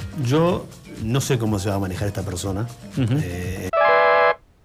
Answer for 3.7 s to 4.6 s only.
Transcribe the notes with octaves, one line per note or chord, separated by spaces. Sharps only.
B4 D5 E5 G#5 C6